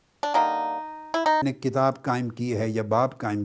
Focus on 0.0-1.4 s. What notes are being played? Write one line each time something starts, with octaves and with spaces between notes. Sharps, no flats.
D4
D3 G3 A#3 D#4
E4
D#4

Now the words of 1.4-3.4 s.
نے کتاب قائم کی ہے یا باب قائم